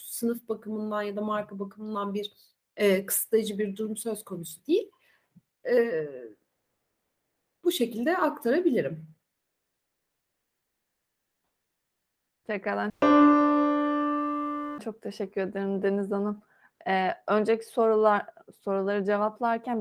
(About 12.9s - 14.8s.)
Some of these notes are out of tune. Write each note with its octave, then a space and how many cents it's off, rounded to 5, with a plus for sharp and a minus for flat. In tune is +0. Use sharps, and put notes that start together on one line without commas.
D4 +0 C5 -15